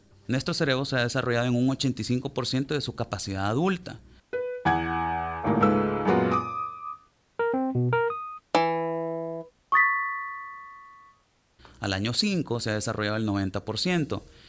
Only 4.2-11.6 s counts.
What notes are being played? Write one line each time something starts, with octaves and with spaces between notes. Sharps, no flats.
B4
E2 F#5 G#6
D#1 G#1 C#2 A2 A#3
C#2 G#2 G#3 A3 B4 E6
F#2 A#2 G#3 B3 F4 F#4
D6 D#6
A#4
C4
B2
A#4
D#6
E3
C#6 D#6 A6 B6